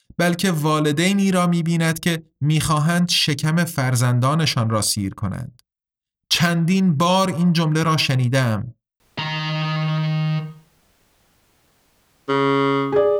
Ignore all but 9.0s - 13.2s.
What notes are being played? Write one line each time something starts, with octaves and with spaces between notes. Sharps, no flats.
D#3 A#5
C#3
G#4 D5